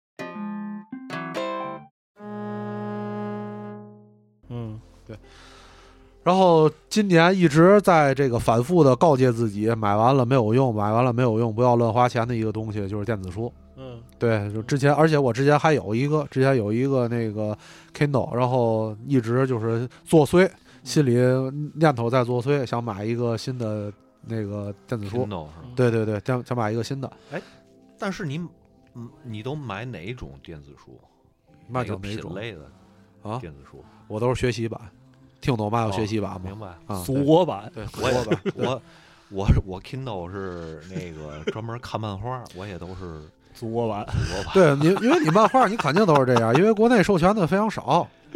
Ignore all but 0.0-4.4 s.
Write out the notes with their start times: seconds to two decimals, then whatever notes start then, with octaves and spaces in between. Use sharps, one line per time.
0.19 F3 C4 G4 D#5
0.35 G#3
0.92 C4
1.10 E3 F#3
1.34 G3 E4 C5
1.60 D2 G5
2.20 A#2 G#3